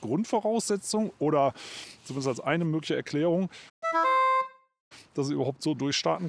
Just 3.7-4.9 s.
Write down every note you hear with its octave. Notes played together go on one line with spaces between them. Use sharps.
E5
E4
C5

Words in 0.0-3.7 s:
Grundvoraussetzung oder zumindest als eine mögliche Erklärung,